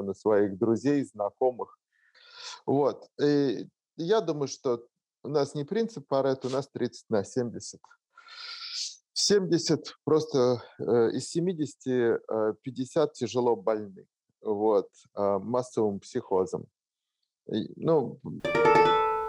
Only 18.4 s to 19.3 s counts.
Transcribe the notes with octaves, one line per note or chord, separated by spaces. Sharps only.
D5
A#4
A4
A4
B4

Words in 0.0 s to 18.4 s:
на своих друзей, знакомых. Вот. И я думаю, что у нас не принцип Паретта, у нас 30 на 70. 70 просто э, из 70 э, 50 тяжело больны вот, э, массовым психозом. И, ну,